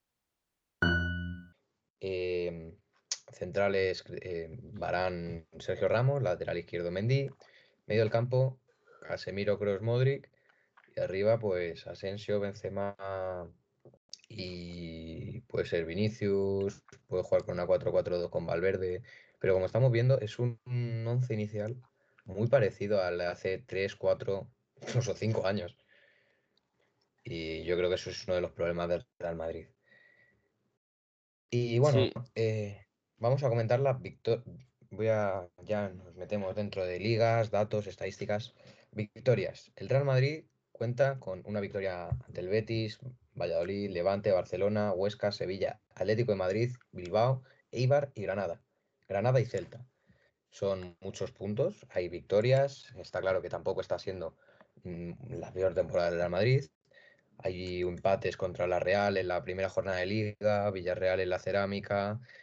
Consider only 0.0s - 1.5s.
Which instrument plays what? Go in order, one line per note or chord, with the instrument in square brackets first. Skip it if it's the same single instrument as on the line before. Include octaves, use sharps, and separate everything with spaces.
[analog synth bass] F2 [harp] F#6